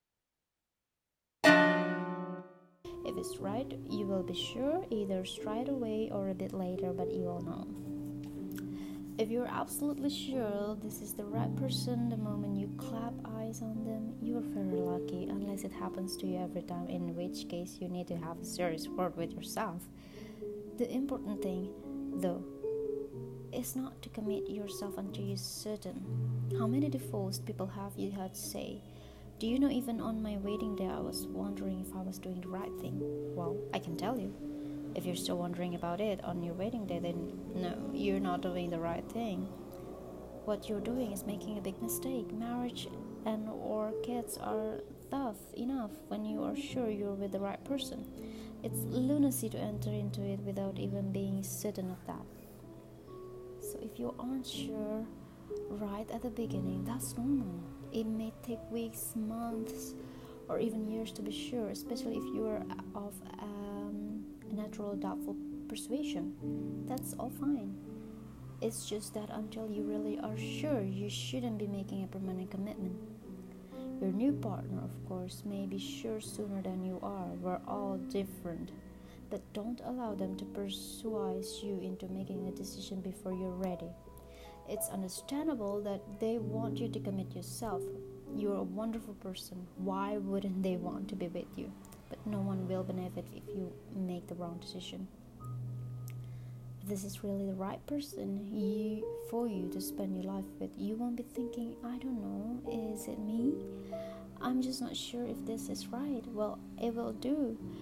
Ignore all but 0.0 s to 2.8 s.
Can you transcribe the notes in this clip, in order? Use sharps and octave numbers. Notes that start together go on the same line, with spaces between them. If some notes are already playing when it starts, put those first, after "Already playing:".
F3 F#3 D4 D#5 A5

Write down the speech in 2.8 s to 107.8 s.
if it's right, you will be sure either straight away or a bit later, but you will know. If you're absolutely sure this is the right person the moment you clap eyes on them, you're very lucky, unless it happens to you every time, in which case you need to have a serious word with yourself. The important thing, though, is not to commit yourself until you're certain. How many divorced people have you heard say? Do you know, even on my wedding day, I was wondering if I was doing the right thing? Well, I can tell you. If you're still wondering about it on your wedding day, then no, you're not doing the right thing. What you're doing is making a big mistake. Marriage and or kids are tough enough when you are sure you're with the right person. It's lunacy to enter into it without even being certain of that. So if you aren't sure right at the beginning, that's normal. It may take weeks, months, or even years to be sure, especially if you are of um, natural doubtful persuasion. That's all fine. It's just that until you really are sure, you shouldn't be making a permanent commitment. Your new partner, of course, may be sure sooner than you are. We're all different. But don't allow them to persuade you into making a decision before you're ready. It's understandable that they want you to commit yourself. You're a wonderful person. Why wouldn't they want to be with you? But no one will benefit if you make the wrong decision. if this is really the right person you for you to spend your life with you won't be thinking i don't know is it me i'm just not sure if this is right well it will do